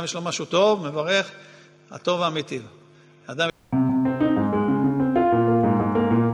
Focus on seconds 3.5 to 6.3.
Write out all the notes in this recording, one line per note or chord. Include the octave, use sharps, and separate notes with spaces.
C3
C3
C4
D#4
G#2
G#3
C#3
C#3
C4
F4
A#2
A#3
G#2
G#2
A#3
A#2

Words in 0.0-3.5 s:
יש לו משהו טוב, מברך, הטוב האמיתי. אדם